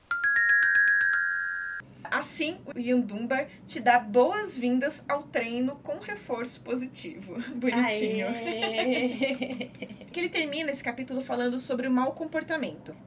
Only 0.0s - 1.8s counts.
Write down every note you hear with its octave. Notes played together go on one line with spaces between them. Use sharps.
F6
G#6
A#6
G#6
G6
G#6
G#6
G6
F6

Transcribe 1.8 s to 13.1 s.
Assim, o Yundumbar te dá boas-vindas ao treino com reforço positivo. Bonitinho. Que ele termina esse capítulo falando sobre o mau comportamento.